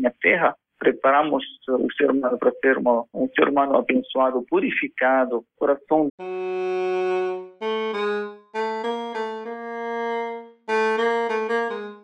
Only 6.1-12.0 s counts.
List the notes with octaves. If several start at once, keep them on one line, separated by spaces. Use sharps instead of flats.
F#3
A3
G#3
A3
A#3
A3
A#3
A3
A#3
A3
A#3
G#3